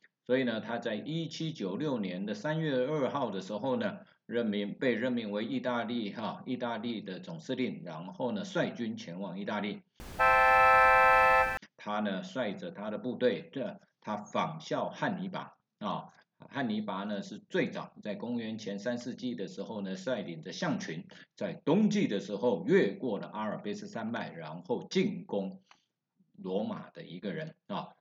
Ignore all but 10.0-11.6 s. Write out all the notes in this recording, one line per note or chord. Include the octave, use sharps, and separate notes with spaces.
C5 E5 G5 A5